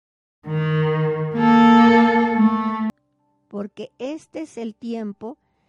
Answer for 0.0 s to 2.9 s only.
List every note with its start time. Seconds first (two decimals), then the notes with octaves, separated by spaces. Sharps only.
0.47 D#3
1.34 A#3 A4
2.35 A3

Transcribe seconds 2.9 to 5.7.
porque este es el tiempo